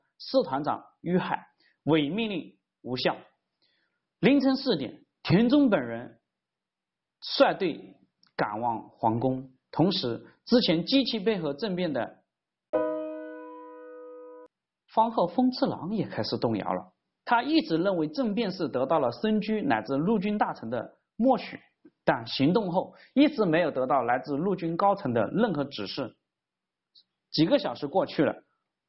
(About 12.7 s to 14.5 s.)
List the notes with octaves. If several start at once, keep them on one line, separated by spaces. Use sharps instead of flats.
D#4 B4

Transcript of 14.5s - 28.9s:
方鹤丰次郎也开始动摇了。他一直认为政变是得到了身居乃至陆军大臣的默许，但行动后一直没有得到来自陆军高层的任何指示。几个小时过去了，